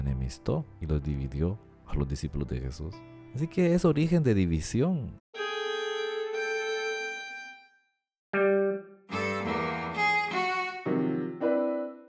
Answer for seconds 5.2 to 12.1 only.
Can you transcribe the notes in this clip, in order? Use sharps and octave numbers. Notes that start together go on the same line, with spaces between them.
G#4 A4 G5
G5
G3
G2 A4
E2 A#3
G#4
F#4
C3 D#3 F3 F#3
C4 D4 E4 B4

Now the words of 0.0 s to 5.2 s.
enemistó y los dividió a los discípulos de Jesús. Así que es origen de división,